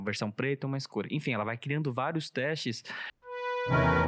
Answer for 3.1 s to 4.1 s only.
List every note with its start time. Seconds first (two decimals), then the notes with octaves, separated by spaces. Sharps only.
3.25 B4
3.71 E2 C3 D#3 A3 C#4 A#4